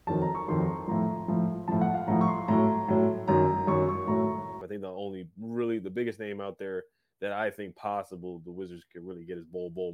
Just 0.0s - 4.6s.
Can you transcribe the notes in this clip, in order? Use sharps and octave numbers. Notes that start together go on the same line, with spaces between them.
F2 D#3 F#3 A5
A#5
C#6
F2 D#3 F#3 C6
A#5
A2 F3 A#5
A2 F3
A2 F3 A5
F#5
F5
A2 F3 A#5
C#6
C6
A2 F#3 A#5
A2 F#3
F#2 D#3 F#3 A#5
F#2 D#3 F#3 C#6
C#6
A2 F#3 A#5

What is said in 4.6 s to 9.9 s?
I think the only really the biggest name out there that I think possible the Wizards could really get is Bol Bol.